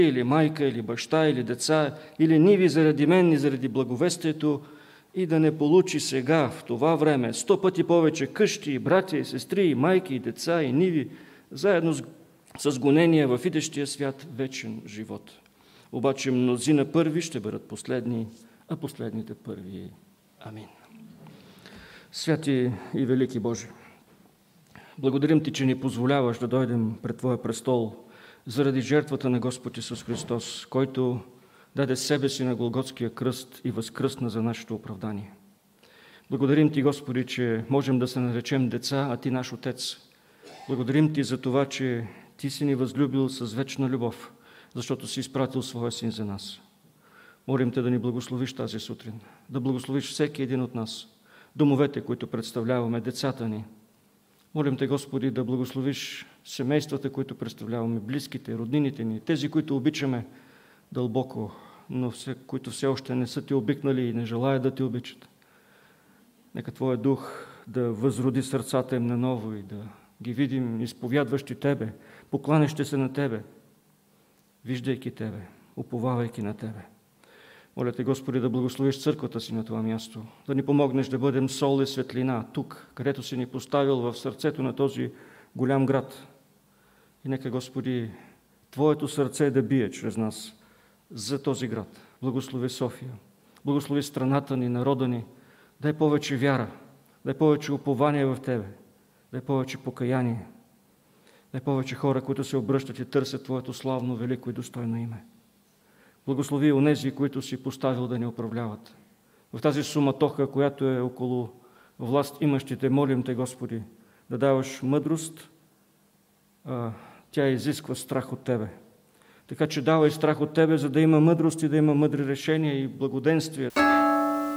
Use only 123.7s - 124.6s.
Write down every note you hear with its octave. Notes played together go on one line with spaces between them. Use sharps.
D4 C#5 E5 G#5